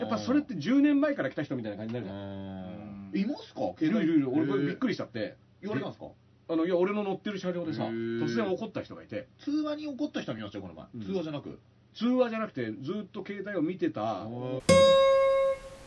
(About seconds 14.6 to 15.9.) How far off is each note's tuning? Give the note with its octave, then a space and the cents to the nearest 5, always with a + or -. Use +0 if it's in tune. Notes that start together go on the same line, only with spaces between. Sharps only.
C#5 -40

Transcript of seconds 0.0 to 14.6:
やっぱそれって10年前から来た人みたいな感じになるじゃん。うん。いますか？いるいる。いる俺これびっくりりしちゃって。言われたんですか？あのいや俺の乗ってる車両でさ突然怒った人がいて。通話に怒った人見ましたよこの前。うん。通話じゃなく通話じゃなくてずっと携帯を見てた